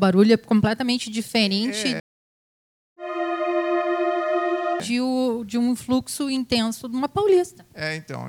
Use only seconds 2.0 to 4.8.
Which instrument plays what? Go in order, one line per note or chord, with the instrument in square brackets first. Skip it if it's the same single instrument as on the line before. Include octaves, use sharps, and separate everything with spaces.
[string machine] F4 D#5